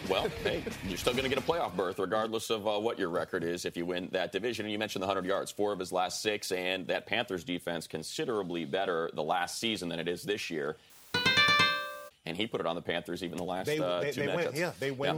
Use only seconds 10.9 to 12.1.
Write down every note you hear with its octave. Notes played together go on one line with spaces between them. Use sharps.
B4
C5
D5
D5
C5